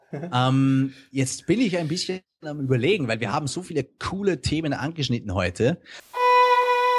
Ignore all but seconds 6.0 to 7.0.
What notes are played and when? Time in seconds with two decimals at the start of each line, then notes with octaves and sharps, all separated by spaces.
6.17 B4
6.66 B4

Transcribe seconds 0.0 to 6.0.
Ähm, jetzt bin ich ein bisschen am überlegen, weil wir haben so viele coole Themen angeschnitten heute.